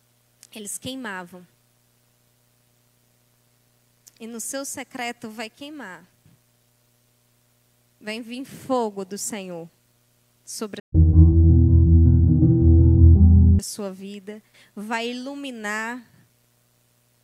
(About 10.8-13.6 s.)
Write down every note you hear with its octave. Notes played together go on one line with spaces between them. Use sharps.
E2 D#3
E2
E3
E2
E3
B2
E2
E2
B2
B2 D#3
B2 E3
E2
B2
E2
E2 G3
B2